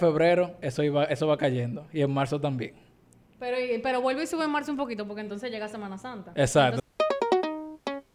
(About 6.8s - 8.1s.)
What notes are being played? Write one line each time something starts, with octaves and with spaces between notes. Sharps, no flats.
D#5
C#5
A#4
F#4
D#4
C#4